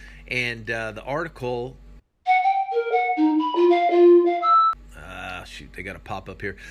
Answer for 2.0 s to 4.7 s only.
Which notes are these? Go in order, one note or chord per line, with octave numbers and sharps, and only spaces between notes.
F#5
G5
A#4
F#5
D#4
B5
F4
F5
F4
F5
E6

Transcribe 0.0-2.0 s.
And uh, the article,